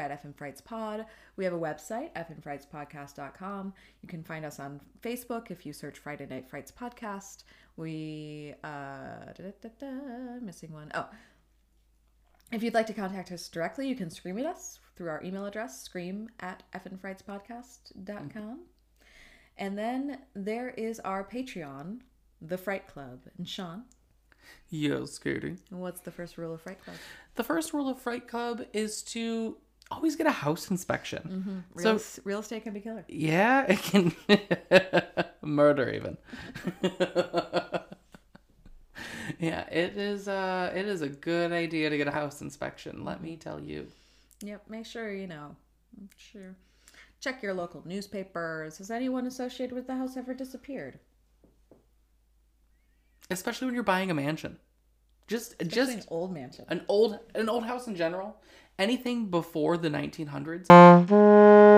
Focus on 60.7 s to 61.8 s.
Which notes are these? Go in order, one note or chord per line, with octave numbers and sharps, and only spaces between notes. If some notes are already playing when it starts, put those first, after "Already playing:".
Already playing: F3
G#3